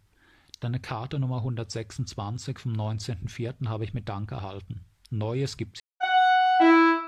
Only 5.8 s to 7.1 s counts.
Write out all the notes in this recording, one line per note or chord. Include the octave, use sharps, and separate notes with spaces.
F#5
E4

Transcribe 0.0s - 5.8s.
Deine Karte Nummer 126 vom 19.04. habe ich mit Dank erhalten. Neues gibt's